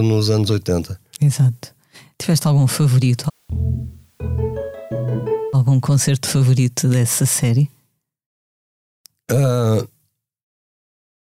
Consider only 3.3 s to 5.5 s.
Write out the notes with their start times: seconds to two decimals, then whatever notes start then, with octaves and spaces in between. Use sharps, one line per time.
3.49 E2 B2 A3
4.20 E2 B2 A3 B4
4.38 A4
4.56 C#5
4.74 E5
4.91 B2 A3 E4 C#5
5.08 B4
5.26 A4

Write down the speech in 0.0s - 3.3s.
nos anos 80. Exato. Tiveste algum favorito,